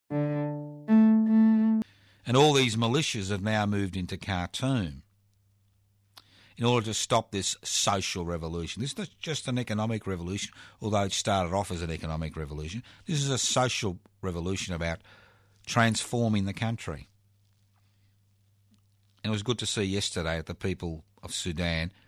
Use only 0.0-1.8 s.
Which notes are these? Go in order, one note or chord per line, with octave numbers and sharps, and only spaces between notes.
D3
A3
A3